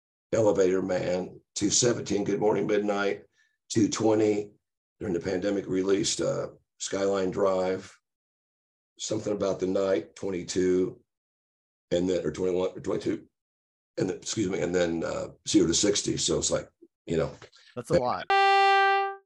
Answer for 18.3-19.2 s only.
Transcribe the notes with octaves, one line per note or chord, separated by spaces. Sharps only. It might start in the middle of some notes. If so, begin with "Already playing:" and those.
Already playing: G4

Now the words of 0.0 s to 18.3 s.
elevator man, two seventeen, good morning midnight, two twenty during the pandemic released uh, Skyline Drive, something about the night, twenty two, and then or twenty one or twenty two, and then, excuse me, and then uh, zero to sixty. So it's like you know that's a lot.